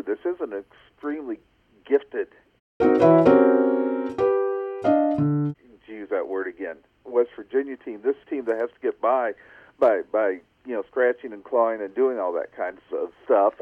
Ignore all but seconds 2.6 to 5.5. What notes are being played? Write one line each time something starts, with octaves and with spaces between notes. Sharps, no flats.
C4 D#4 F#4 A#4
E3 E4 F#4 B4 C#5
C4 C#4 F#4 G4 A#4 C#5
G4 B4
D4 D#5 F5
D3